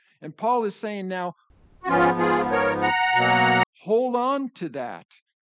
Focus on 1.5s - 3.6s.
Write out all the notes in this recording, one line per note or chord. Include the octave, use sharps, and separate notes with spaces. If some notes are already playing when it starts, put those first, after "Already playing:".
F#4
G#2 F3 B3 C#4 F4
F4 G#4
A#4 C#5
F#5 A#5
B2 F#3 A#3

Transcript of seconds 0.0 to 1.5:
And Paul is saying now,